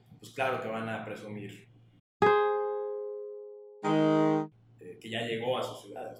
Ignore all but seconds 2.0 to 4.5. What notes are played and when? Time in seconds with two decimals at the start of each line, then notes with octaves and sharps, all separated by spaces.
2.22 G#4 C5
3.84 D#3 G#3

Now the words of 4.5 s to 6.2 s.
eh, que ya llegó a sus ciudades.